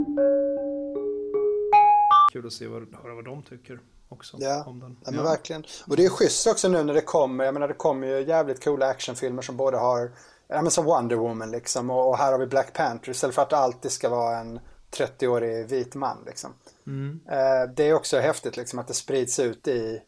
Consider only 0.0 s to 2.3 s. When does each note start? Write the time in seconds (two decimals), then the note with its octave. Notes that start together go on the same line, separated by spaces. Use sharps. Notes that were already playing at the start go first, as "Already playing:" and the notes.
Already playing: D4
0.17 C#5
0.57 D4
0.95 G#4
1.34 G#4
1.73 G#5
2.11 D6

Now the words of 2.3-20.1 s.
kul att se vad, höra vad de tycker också Ja. om den. Ja, men Ja. verkligen. Och det är schysst också nu när det kommer. Jag menar det kommer ju jävligt coola actionfilmer som både har, ja men som Wonder Woman liksom. Och, och här har vi Black Panther. Istället för att det alltid ska vara en 30-årig vit man liksom. Mm. Eh, det är också häftigt liksom att det sprids ut i,